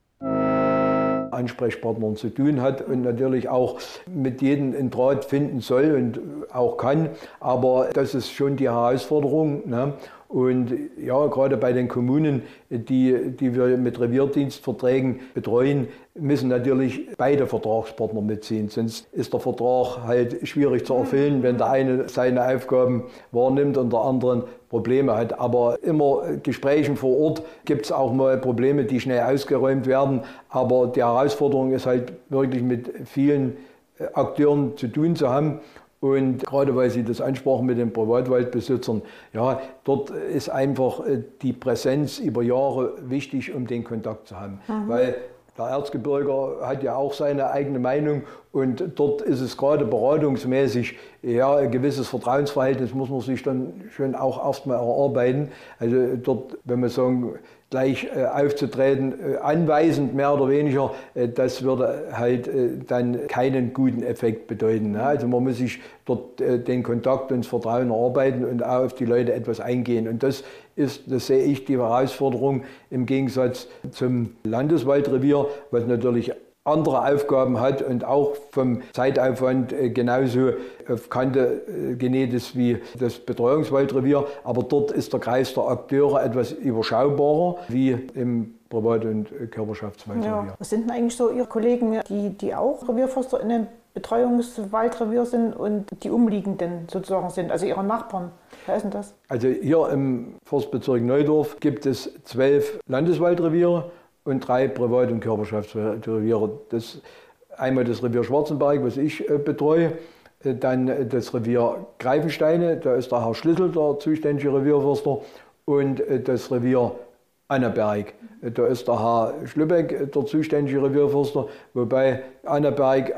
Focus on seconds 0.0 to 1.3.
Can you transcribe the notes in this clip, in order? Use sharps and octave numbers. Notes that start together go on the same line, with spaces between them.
G#1 C4 A#4 E5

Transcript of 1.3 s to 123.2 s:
Ansprechpartnern zu tun hat und natürlich auch mit jedem in Draht finden soll und auch kann. Aber das ist schon die Herausforderung. Ne? Und ja, gerade bei den Kommunen, die, die wir mit Revierdienstverträgen betreuen, müssen natürlich beide Vertragspartner mitziehen. Sonst ist der Vertrag halt schwierig zu erfüllen, wenn der eine seine Aufgaben wahrnimmt und der andere Probleme hat. Aber immer Gesprächen vor Ort gibt es auch mal Probleme, die schnell ausgeräumt werden. Aber die Herausforderung ist halt wirklich mit vielen Akteuren zu tun zu haben. Und gerade weil Sie das ansprachen mit den Privatwaldbesitzern, ja, dort ist einfach äh, die Präsenz über Jahre wichtig, um den Kontakt zu haben. Mhm. Weil der Erzgebirger hat ja auch seine eigene Meinung und dort ist es gerade beratungsmäßig, ja, ein gewisses Vertrauensverhältnis muss man sich dann schon auch erstmal erarbeiten. Also dort, wenn man sagen, gleich äh, aufzutreten, äh, anweisend mehr oder weniger, äh, das würde halt äh, dann keinen guten Effekt bedeuten. Ne? Also man muss sich dort äh, den Kontakt und das Vertrauen erarbeiten und auch auf die Leute etwas eingehen. Und das ist, das sehe ich, die Herausforderung im Gegensatz zum Landeswaldrevier, was natürlich andere Aufgaben hat und auch vom Zeitaufwand äh, genauso auf Kante äh, genäht ist wie das Betreuungswaldrevier. Aber dort ist der Kreis der Akteure etwas überschaubarer wie im Privat- und Körperschaftswaldrevier. Ja. Was sind denn eigentlich so Ihre Kollegen, die, die auch Revierförster in einem Betreuungswaldrevier sind und die umliegenden sozusagen sind, also Ihre Nachbarn? Wer ist denn das? Also hier im Forstbezirk Neudorf gibt es zwölf Landeswaldreviere und drei Privat- und Körperschaftsreviere. Das, einmal das Revier Schwarzenberg, was ich äh, betreue, äh, dann das Revier Greifensteine, da ist der Herr Schlüssel der zuständige Revierförster und äh, das Revier Anneberg. Da ist der Herr Schlübeck der zuständige Revierförster, wobei Anneberg